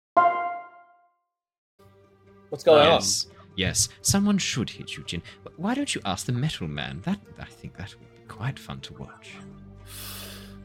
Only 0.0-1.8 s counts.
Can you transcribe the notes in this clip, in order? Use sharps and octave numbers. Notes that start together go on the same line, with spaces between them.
F5 C6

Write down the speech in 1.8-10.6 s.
What's going on? yes, yes, someone should hit you, Jin. But why don't you ask the Metal Man? That I think that would be quite fun to watch.